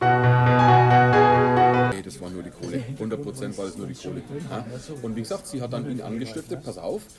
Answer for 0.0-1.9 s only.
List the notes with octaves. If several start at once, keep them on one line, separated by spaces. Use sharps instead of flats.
B2 F#4 F#5
B2
B2
G#5
B2 F#4 F#5
B2 F#4 F#5
B2 G#4 G#5
B2
B2 F#4 F#5
B4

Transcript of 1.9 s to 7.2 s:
nee, das war nur die Kohle. 100% war es nur die Kohle. Ja? Und wie gesagt, sie hat dann ihn angestiftet, pass auf,